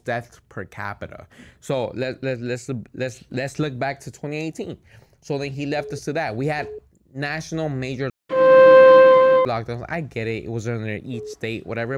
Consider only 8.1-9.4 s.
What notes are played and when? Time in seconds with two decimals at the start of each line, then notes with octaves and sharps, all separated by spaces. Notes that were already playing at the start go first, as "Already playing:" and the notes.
8.35 C5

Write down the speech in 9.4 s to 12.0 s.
lockdowns. I get it; it was under each state, whatever.